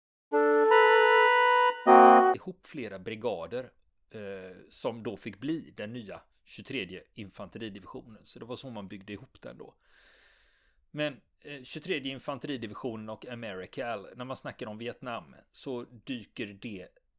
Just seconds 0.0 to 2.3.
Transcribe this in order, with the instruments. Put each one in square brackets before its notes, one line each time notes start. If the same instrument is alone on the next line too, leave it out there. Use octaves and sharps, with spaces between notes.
[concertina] D4 [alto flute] A4
[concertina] B4 A#5 B5
[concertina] A#3 C4 D#5 [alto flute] F#4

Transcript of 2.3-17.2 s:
ihop flera brigader eh, som då fick bli den nya 23 infanteridivisionen. Så det var så man byggde ihop den då. Men eh, 23 infanteridivisionen och Americal, när man snackar om Vietnam så dyker det